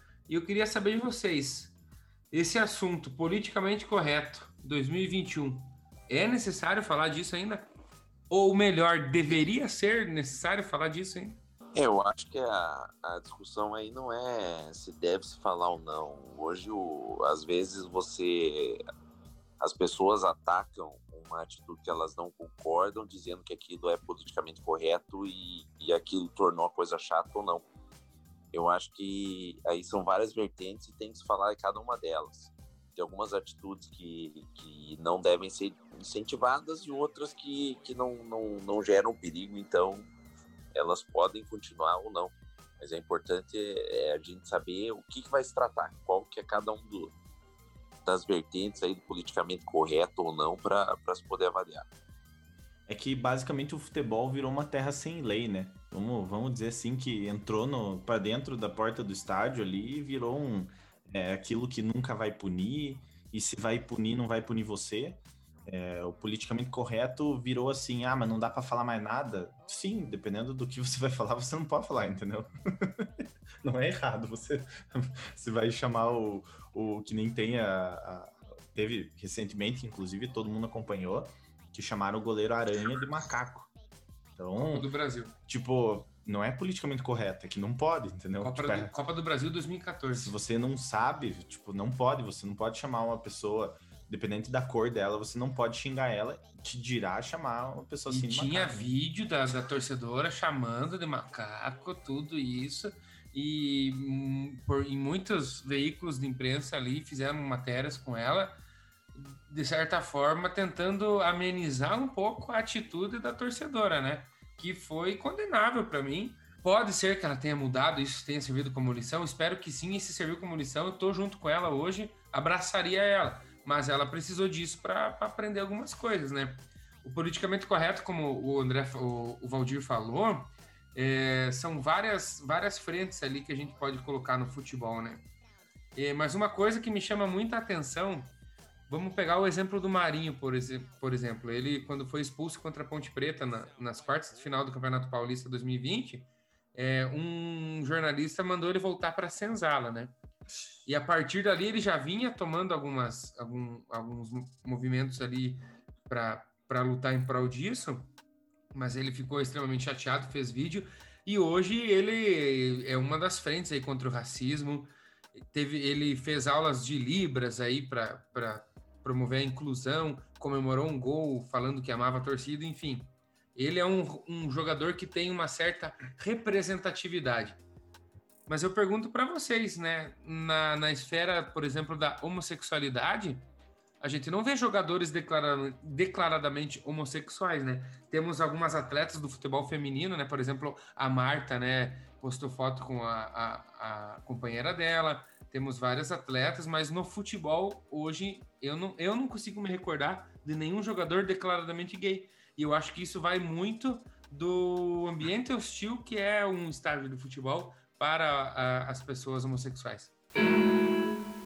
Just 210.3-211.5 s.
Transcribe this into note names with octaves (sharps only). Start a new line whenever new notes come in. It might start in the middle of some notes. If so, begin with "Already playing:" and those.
G#3 A3 E4 F#4 G#4 A#4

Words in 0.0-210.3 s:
e eu queria saber de vocês, esse assunto politicamente correto 2021, é necessário falar disso ainda? Ou melhor, deveria ser necessário falar disso ainda? Eu acho que a, a discussão aí não é se deve se falar ou não. Hoje, o, às vezes, você. As pessoas atacam uma atitude que elas não concordam, dizendo que aquilo é politicamente correto e, e aquilo tornou a coisa chata ou não. Eu acho que aí são várias vertentes e tem que se falar de cada uma delas. tem algumas atitudes que, que não devem ser incentivadas e outras que, que não, não, não geram perigo, então elas podem continuar ou não. Mas é importante é, a gente saber o que, que vai se tratar, qual que é cada um do, das vertentes aí do politicamente correto ou não para se poder avaliar. É que basicamente o futebol virou uma terra sem lei, né? Vamos, vamos dizer assim que entrou para dentro da porta do estádio ali e virou um, é, aquilo que nunca vai punir, e se vai punir, não vai punir você. É, o politicamente correto virou assim, ah, mas não dá para falar mais nada. Sim, dependendo do que você vai falar, você não pode falar, entendeu? não é errado. Você, você vai chamar o, o que nem tem a, a, Teve recentemente, inclusive, todo mundo acompanhou, que chamaram o goleiro Aranha de macaco. Então. Copa do Brasil. Tipo, não é politicamente correto, é que não pode, entendeu? Copa, tipo, do, é... Copa do Brasil 2014. Se você não sabe, tipo, não pode, você não pode chamar uma pessoa dependente da cor dela, você não pode xingar ela, te dirá chamar uma pessoa assim. E tinha macaco. vídeo da, da torcedora chamando de macaco, tudo isso. E hum, por, em muitos veículos de imprensa ali fizeram matérias com ela, de certa forma, tentando amenizar um pouco a atitude da torcedora, né? Que foi condenável para mim. Pode ser que ela tenha mudado, isso tenha servido como lição. Espero que sim, e se serviu como lição, eu tô junto com ela hoje, abraçaria ela mas ela precisou disso para aprender algumas coisas, né? O politicamente correto, como o André, o, o Valdir falou, é, são várias, várias frentes ali que a gente pode colocar no futebol, né? É, mas uma coisa que me chama muita atenção, vamos pegar o exemplo do Marinho, por, por exemplo. Ele, quando foi expulso contra a Ponte Preta na, nas quartas de final do Campeonato Paulista 2020, é, um jornalista mandou ele voltar para a Senzala, né? E a partir dali ele já vinha tomando algumas, algum, alguns movimentos ali para lutar em prol disso, mas ele ficou extremamente chateado, fez vídeo, e hoje ele é uma das frentes aí contra o racismo. Teve, ele fez aulas de Libras aí para promover a inclusão, comemorou um gol falando que amava a torcida, enfim. Ele é um, um jogador que tem uma certa representatividade. Mas eu pergunto para vocês, né? Na, na esfera, por exemplo, da homossexualidade, a gente não vê jogadores declara, declaradamente homossexuais, né? Temos algumas atletas do futebol feminino, né? Por exemplo, a Marta, né? Postou foto com a, a, a companheira dela. Temos várias atletas, mas no futebol, hoje, eu não, eu não consigo me recordar de nenhum jogador declaradamente gay. E eu acho que isso vai muito do ambiente hostil que é um estádio de futebol, para a, as pessoas homossexuais.